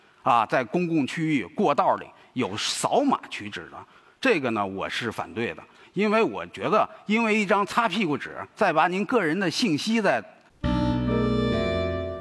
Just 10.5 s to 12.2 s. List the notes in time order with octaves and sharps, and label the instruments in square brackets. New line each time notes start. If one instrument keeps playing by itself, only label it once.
[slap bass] B1 [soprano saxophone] D4
[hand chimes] A3 G#4 A#4 [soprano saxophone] D5
[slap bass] F2 [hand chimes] F#4 E5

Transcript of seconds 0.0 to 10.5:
啊，在公共区域过道里有扫码取纸的。这个呢，我是反对的，因为我觉得，因为一张擦屁股纸，再把您个人的信息再